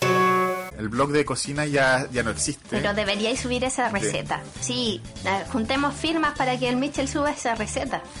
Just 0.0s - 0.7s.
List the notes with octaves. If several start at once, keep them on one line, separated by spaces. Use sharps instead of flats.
F#3